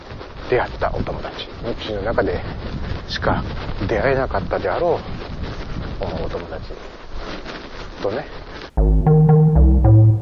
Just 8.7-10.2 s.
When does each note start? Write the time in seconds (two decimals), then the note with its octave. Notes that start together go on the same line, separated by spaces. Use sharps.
8.77 G#1
9.06 D#3
9.29 D#3
9.55 C2
9.84 A2